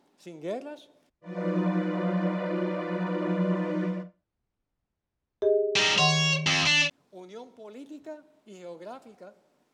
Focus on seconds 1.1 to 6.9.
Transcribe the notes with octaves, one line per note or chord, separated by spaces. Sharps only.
F3 F#3 D#4 F4 B4 D5
G4 G#4 D#5
G3 D#4
D#3 C#5 F#5 C6
F2
D4